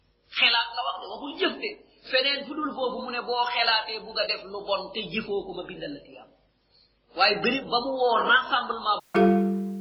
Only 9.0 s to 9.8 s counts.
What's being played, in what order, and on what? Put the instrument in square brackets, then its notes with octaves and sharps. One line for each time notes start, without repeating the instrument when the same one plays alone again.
[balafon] G3 F4 G4 A4 F5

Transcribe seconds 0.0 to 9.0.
xelaat la wax de waxul jëf de. Feneen fu dul foofu mu ne boo xelaatee bugg a def lu bon te jëfoo ko ma bindal la tiyaam waaye bëri ba mu woo rassemblement